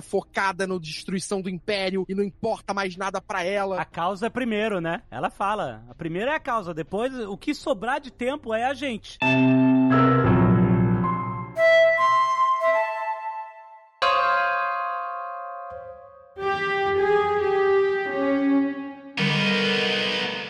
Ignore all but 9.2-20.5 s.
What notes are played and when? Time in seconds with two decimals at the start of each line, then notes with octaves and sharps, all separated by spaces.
9.22 C3 A5
9.90 C3 B3 A#4 E6 G#6
10.24 A#1 C3 F#3
11.04 C6
11.57 E5
11.98 C6
12.61 E5
12.74 A5
14.02 C5 C#5 F5 D#6
16.40 G4
16.99 G#4
17.41 G4
18.09 C#4
19.18 D3 G3 B3 D#4 A#4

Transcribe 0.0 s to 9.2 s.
é focada na destruição do império e não importa mais nada pra ela. A causa é primeiro, né? Ela fala. A primeira é a causa, depois o que sobrar de tempo é a gente.